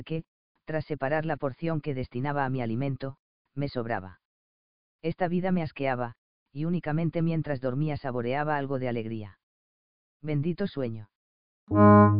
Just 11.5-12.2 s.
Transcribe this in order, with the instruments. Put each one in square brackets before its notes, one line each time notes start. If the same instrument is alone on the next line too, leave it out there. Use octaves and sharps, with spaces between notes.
[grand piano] G#2 [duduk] G#3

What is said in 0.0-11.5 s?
que, tras separar la porción que destinaba a mi alimento, me sobraba. Esta vida me asqueaba, y únicamente mientras dormía saboreaba algo de alegría. Bendito sueño.